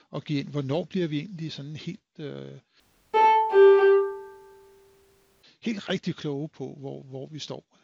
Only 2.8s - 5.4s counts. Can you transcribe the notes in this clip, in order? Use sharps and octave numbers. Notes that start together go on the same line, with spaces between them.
A4
G4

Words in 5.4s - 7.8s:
helt rigtig kloge på, hvor, hvor vi står